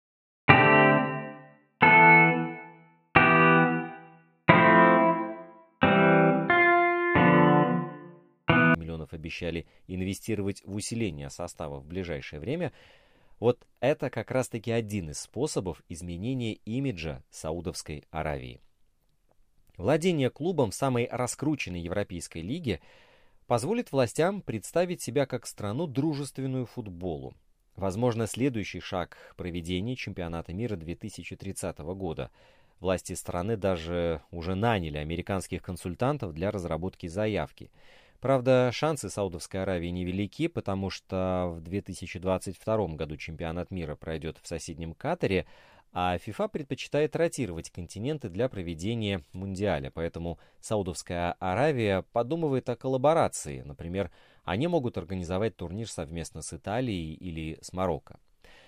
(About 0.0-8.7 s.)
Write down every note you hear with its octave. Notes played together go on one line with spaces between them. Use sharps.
D3 A3 C4 G4
E3 B3 A4
E3 B3 G4
F3 A3 C4 E4
E3 G3 C4
F4
D3 F3 B3
E3 B3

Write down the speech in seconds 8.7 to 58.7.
миллионов обещали инвестировать в усиление состава в ближайшее время, вот это как раз-таки один из способов изменения имиджа Саудовской Аравии. Владение клубом в самой раскрученной европейской лиге позволит властям представить себя как страну дружественную футболу, Возможно, следующий шаг к проведению чемпионата мира 2030 года. Власти страны даже уже наняли американских консультантов для разработки заявки. Правда, шансы Саудовской Аравии невелики, потому что в 2022 году чемпионат мира пройдет в соседнем Катаре, а ФИФА предпочитает ротировать континенты для проведения Мундиаля, поэтому Саудовская Аравия подумывает о коллаборации. Например, они могут организовать турнир совместно с Италией или с Марокко.